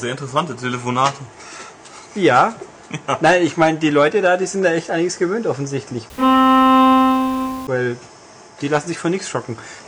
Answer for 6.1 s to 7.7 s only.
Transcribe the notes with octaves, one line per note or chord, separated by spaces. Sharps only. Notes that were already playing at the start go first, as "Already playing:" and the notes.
C4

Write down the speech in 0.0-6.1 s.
sehr interessante Telefonate. Ja. Nein, ich meine, die Leute da, die sind da echt einiges gewöhnt offensichtlich,